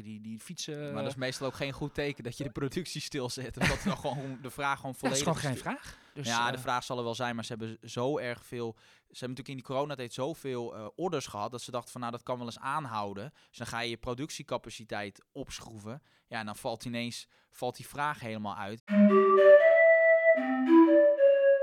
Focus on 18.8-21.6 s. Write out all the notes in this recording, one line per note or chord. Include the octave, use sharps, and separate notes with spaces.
G#3
G4
D5
E5
C4
E4
D5
C#5